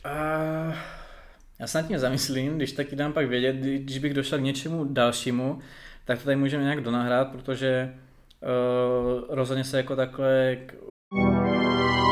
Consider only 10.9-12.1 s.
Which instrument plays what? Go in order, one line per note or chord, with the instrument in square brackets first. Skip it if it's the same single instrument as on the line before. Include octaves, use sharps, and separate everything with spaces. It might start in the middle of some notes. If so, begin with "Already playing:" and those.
[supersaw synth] E2 B2 G3 C#6
C6
B5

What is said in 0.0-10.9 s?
A já se nad tím zamyslím, když taky dám pak vědět, když bych došel k něčemu dalšímu, tak to tady můžeme nějak donahrát, protože uh, rozhodně se jako takhle k